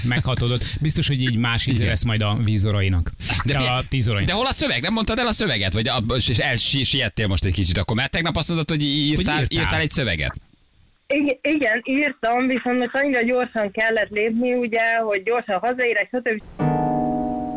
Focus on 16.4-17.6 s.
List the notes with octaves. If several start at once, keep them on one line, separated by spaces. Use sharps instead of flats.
D#3 G#3 B3 D4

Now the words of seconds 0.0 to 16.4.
Meghatódott. Biztos, hogy így más íze lesz majd a vízorainak. De a tízorainak. De hol a szöveg? Nem mondtad el a szöveget? Vagy a, és elsiettél most egy kicsit akkor, mert tegnap azt mondtad, hogy írtál, írtál. írtál egy szöveget. Igen, igen, írtam, viszont most annyira gyorsan kellett lépni, ugye, hogy gyorsan hazaérek, stb.